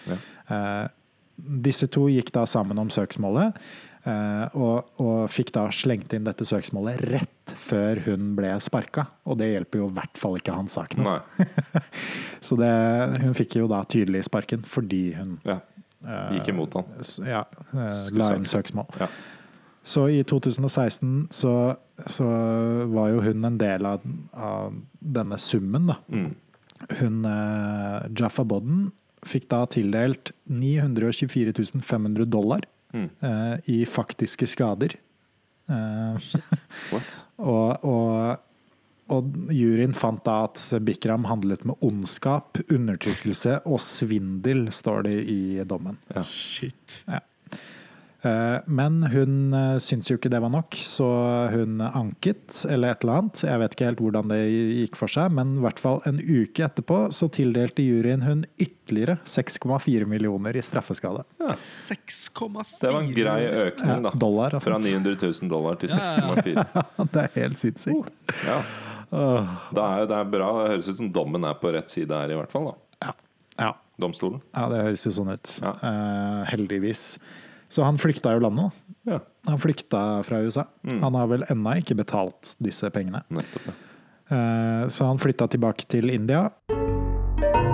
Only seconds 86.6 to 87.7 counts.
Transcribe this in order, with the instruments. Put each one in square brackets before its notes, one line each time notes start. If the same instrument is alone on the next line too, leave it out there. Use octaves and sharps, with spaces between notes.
[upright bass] G1 [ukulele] C#4 A4
[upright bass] F#1
[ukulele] D#4 D5
[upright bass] G#2 C3 [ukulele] F4 B4 A#5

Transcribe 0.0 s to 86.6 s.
Ja. Eh, disse to gikk da sammen om søksmålet, eh, og, og fikk da slengt inn dette søksmålet rett før hun ble sparka. Og det hjelper jo i hvert fall ikke hans sak nå. Så det, hun fikk jo da tydelig sparken fordi hun Ja. Gikk imot han. ja, eh, la inn søksmål. Ja. Så i 2016 så, så var jo hun en del av, av denne summen, da. Mm. Hun eh, Jaffa Bodden fikk da tildelt 924 500 dollar Mm. eh, i faktiske skader. Eh, What? og, og, og juryen fant da at Bikram handlet med ondskap, undertrykkelse og svindel, står det i dommen. Ja. Shit. Ja. Men hun eh, syntes jo ikke det var nok, så hun anket, eller et eller annet. Jeg vet ikke helt hvordan det gikk for seg, men i hvert fall en uke etterpå så tildelte juryen hun ytterligere 6,4 millioner i straffeskade. 6,4 Det var en grei økning, da. Ja, dollar, altså. Fra 900 000 dollar til Ja, ja, 6,4. Det er helt sinnssykt. Ja. Da er, det er bra. Det høres ut som dommen er på rett side her, i hvert fall. da Ja. Ja. Domstolen. ja, det høres jo sånn ut. Ja. Eh, heldigvis. Så han flykta jo landet. Ja, Han flykta fra USA. Mm. Han har vel ennå ikke betalt disse pengene. nettopp. Ja. Eh, Så han flytta tilbake til India.